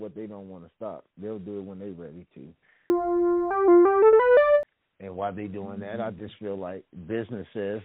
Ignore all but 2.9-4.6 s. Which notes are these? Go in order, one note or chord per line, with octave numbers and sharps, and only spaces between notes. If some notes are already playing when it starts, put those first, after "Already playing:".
Already playing: F4
G4
F4
G4
A4
A4
B4
D5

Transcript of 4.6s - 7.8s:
And while they doing that, I just feel like business says